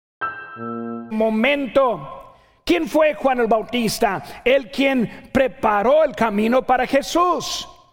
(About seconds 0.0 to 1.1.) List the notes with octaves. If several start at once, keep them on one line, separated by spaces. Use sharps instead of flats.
E6 G6
A#2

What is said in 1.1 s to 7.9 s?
momento. ¿Quién fue Juan el Bautista? El quien preparó el camino para Jesús.